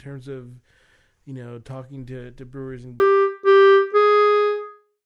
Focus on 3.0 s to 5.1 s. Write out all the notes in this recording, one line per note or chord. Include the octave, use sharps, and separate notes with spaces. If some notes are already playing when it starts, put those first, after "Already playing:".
Already playing: G4
G4
G#4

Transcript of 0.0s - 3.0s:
terms of you know talking to, to brewers and